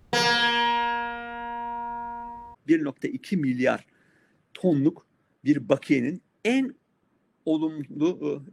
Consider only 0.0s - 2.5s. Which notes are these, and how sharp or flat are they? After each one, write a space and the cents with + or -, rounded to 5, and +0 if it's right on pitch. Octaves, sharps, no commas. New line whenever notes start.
A#3 +25